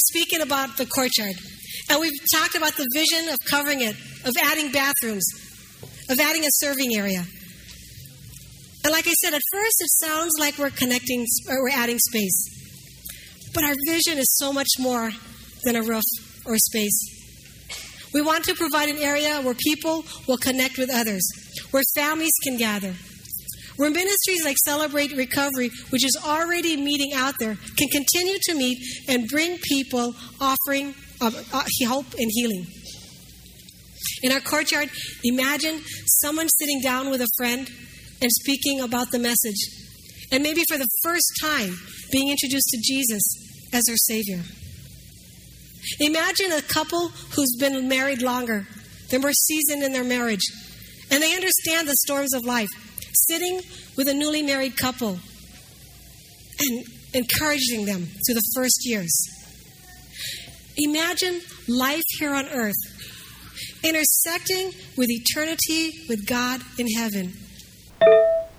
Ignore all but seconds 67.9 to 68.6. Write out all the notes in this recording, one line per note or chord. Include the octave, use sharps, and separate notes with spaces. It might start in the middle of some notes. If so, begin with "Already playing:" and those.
E5
A4
E5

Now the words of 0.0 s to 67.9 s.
speaking about the courtyard. And we've talked about the vision of covering it, of adding bathrooms, of adding a serving area. And like I said, at first it sounds like we're connecting or we're adding space. But our vision is so much more than a roof or space. We want to provide an area where people will connect with others, where families can gather, where ministries like Celebrate Recovery, which is already meeting out there, can continue to meet and bring people offering uh, uh, hope and healing. In our courtyard, imagine someone sitting down with a friend and speaking about the message. And maybe for the first time, being introduced to Jesus as their Savior. Imagine a couple who's been married longer, they're more seasoned in their marriage, and they understand the storms of life, sitting with a newly married couple and encouraging them through the first years. Imagine life here on earth intersecting with eternity with God in heaven.